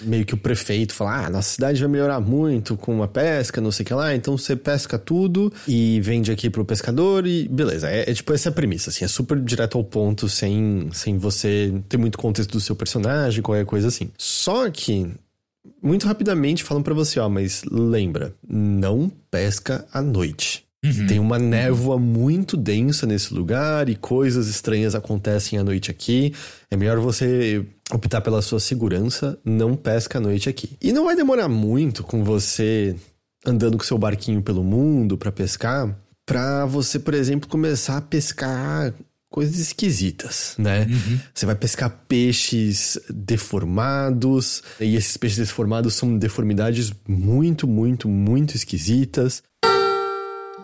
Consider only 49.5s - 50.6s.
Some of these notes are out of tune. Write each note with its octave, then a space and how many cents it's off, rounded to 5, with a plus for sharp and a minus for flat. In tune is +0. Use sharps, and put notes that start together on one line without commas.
G4 +0 A#4 -40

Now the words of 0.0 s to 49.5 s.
Meio que o prefeito fala: ah, nossa cidade vai melhorar muito com a pesca, não sei o que lá, então você pesca tudo e vende aqui pro pescador e beleza. É, é tipo essa é a premissa, assim, é super direto ao ponto, sem, sem você ter muito contexto do seu personagem, qualquer coisa assim. Só que muito rapidamente falam para você, ó, mas lembra, não pesca à noite. Uhum. Tem uma névoa muito densa nesse lugar e coisas estranhas acontecem à noite aqui. É melhor você optar pela sua segurança, não pesca à noite aqui. E não vai demorar muito com você andando com seu barquinho pelo mundo para pescar, para você, por exemplo, começar a pescar coisas esquisitas, né? Uhum. Você vai pescar peixes deformados, e esses peixes deformados são deformidades muito, muito, muito esquisitas.